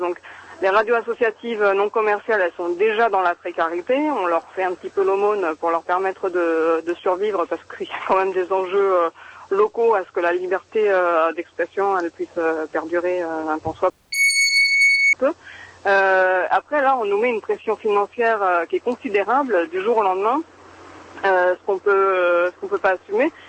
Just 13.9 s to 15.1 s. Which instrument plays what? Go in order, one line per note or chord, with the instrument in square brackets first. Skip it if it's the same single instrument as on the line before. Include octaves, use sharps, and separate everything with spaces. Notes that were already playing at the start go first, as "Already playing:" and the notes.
[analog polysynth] C#7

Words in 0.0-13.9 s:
Donc les radios associatives non commerciales, elles sont déjà dans la précarité. On leur fait un petit peu l'aumône pour leur permettre de, de survivre parce qu'il y a quand même des enjeux euh, locaux à ce que la liberté euh, d'expression elle puisse euh, perdurer un temps soit